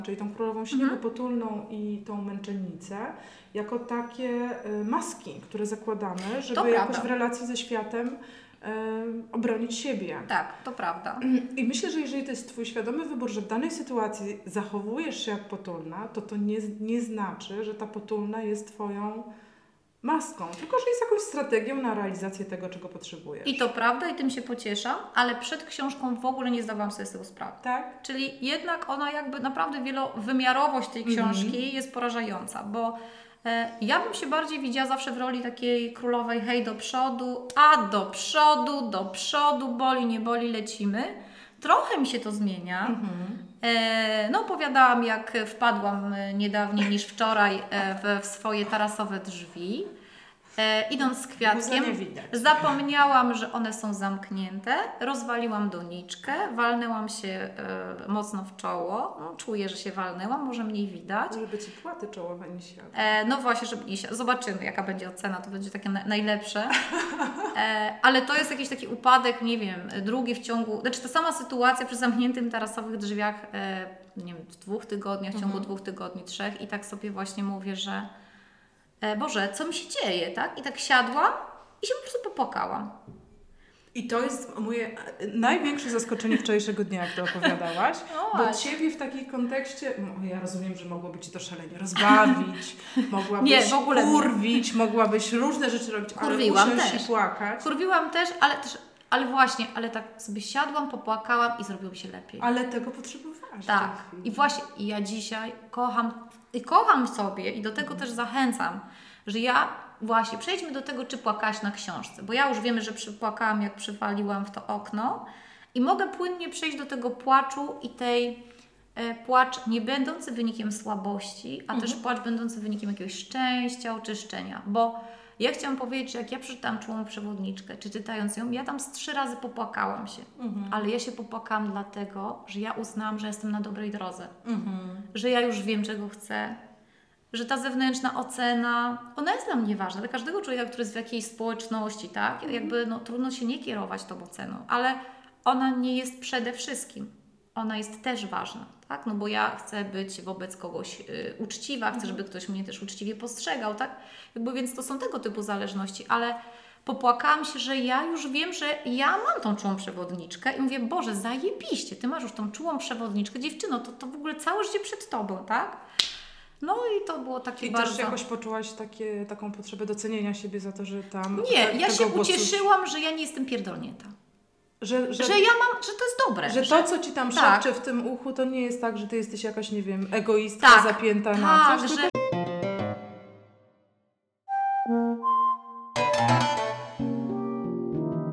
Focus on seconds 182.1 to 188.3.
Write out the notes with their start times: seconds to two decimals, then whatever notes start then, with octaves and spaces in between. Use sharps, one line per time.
182.15 C5
182.32 F3
182.46 F3
182.62 G3
182.79 G#2
184.49 G5
184.87 A#3
185.24 C6
185.96 D3 B4
186.13 A#2 A5
186.28 B2 C4 E4
186.40 D4
186.57 A3
186.99 C3 A#3 C#4
187.29 G4
187.64 F3
187.92 D#3 D#4 E4
188.12 E3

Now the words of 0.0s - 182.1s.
czyli tą królową śniegu, Mhm. potulną i tą męczennicę, jako takie maski, które zakładamy, żeby jakoś w relacji ze światem obronić siebie. Tak, to prawda. I myślę, że jeżeli to jest Twój świadomy wybór, że w danej sytuacji zachowujesz się jak potulna, to to nie, nie znaczy, że ta potulna jest Twoją maską, tylko że jest jakąś strategią na realizację tego, czego potrzebujesz. I to prawda i tym się pocieszam, ale przed książką w ogóle nie zdawałam sobie z tego sprawy. Tak? Czyli jednak ona jakby naprawdę wielowymiarowość tej książki jest porażająca, bo ja bym się bardziej widziała zawsze w roli takiej królowej hej do przodu, a do przodu, do przodu, boli, nie boli, lecimy. Trochę mi się to zmienia. E, no opowiadałam jak wpadłam e, niedawniej niż wczoraj e, w swoje tarasowe drzwi. E, idąc z kwiatkiem, zapomniałam, że one są zamknięte, rozwaliłam doniczkę, walnęłam się e, mocno w czoło, no, czuję, że się walnęłam, może mniej widać. Może być i płaty czołowe nie siadły. E, no właśnie, żeby nie się, zobaczymy jaka będzie ocena, to będzie takie na, najlepsze. E, ale to jest jakiś taki upadek, nie wiem, drugi w ciągu, znaczy ta sama sytuacja przy zamkniętym tarasowych drzwiach, e, nie wiem, w dwóch tygodniach, w ciągu dwóch tygodni, trzech i tak sobie właśnie mówię, że Boże, co mi się dzieje, tak? I tak siadłam i się po prostu popłakałam. I to jest moje e, największe zaskoczenie wczorajszego dnia, jak to opowiadałaś. O, Bo. Ciebie w takim kontekście, no, ja rozumiem, że mogłoby Ci to szalenie rozbawić, mogłabyś Nie, w ogóle nie. kurwić, mogłabyś różne rzeczy robić, Kurwiłam ale też. i płakać. Kurwiłam też, ale też, ale właśnie, ale tak sobie siadłam, popłakałam i zrobiło mi się lepiej. Ale tego potrzebowałaś. Tak. I właśnie i ja dzisiaj kocham i kocham sobie i do tego też zachęcam, że ja właśnie przejdźmy do tego, czy płakałaś na książce, bo ja już wiemy, że przypłakałam, jak przywaliłam w to okno i mogę płynnie przejść do tego płaczu i tej e, płacz nie będący wynikiem słabości, a też płacz będący wynikiem jakiegoś szczęścia, oczyszczenia, bo ja chciałam powiedzieć, że jak ja przeczytałam czułą przewodniczkę, czy czytając ją, ja tam z trzy razy popłakałam się, ale ja się popłakałam dlatego, że ja uznałam, że jestem na dobrej drodze. Że ja już wiem, czego chcę, że ta zewnętrzna ocena, ona jest dla mnie ważna, dla każdego człowieka, który jest w jakiejś społeczności, tak? Jakby no, trudno się nie kierować tą oceną, ale ona nie jest przede wszystkim. Ona jest też ważna, tak? No bo ja chcę być wobec kogoś y, uczciwa, chcę, żeby ktoś mnie też uczciwie postrzegał, tak? Jakby więc to są tego typu zależności, ale popłakałam się, że ja już wiem, że ja mam tą czułą przewodniczkę i mówię, Boże, zajebiście, Ty masz już tą czułą przewodniczkę, dziewczyno, to, to w ogóle całe życie przed Tobą, tak? No i to było takie I bardzo... też jakoś poczułaś takie, taką potrzebę docenienia siebie za to, że tam... Nie, ja się ucieszyłam, że ja nie jestem pierdolnięta. Że, że, Że ja mam, że to jest dobre. że to, co ci tam tak. szepcze w tym uchu, to nie jest tak, że ty jesteś jakaś, nie wiem, egoistka Tak, zapięta tak, na coś, że- tylko